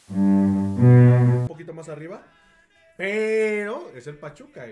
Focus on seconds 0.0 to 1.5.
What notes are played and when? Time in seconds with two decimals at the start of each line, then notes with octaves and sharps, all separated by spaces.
0.11 G2
0.78 B2